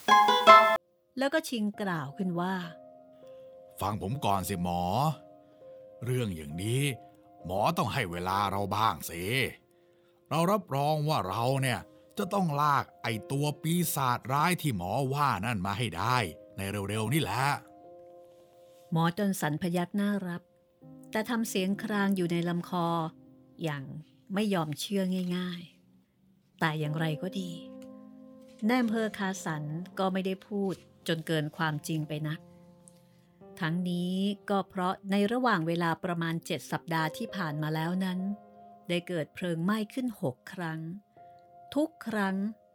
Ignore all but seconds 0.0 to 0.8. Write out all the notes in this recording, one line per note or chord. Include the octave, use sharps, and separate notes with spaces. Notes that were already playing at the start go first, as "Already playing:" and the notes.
G#5 C6
B4
E5 A5 C6